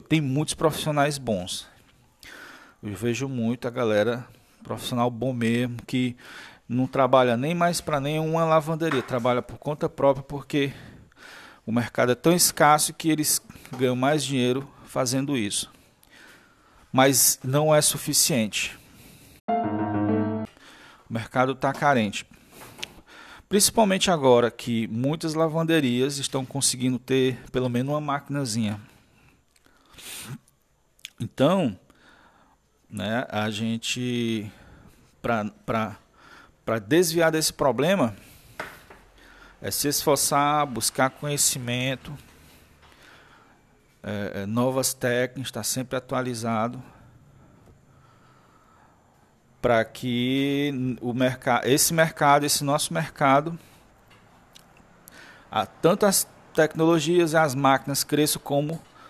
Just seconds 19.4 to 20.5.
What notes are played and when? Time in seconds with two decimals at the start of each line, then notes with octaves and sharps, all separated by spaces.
19.48 A3 F5
19.63 G#2
19.79 G#2
19.94 G#2
20.08 A3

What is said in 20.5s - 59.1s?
O mercado está carente. Principalmente agora que muitas lavanderias estão conseguindo ter pelo menos uma maquinazinha. Então, né, a gente, para desviar desse problema, é se esforçar, buscar conhecimento, é, é, novas técnicas, estar sempre atualizado para que o mercado, esse mercado, esse nosso mercado, a, tanto as tecnologias e as máquinas cresçam como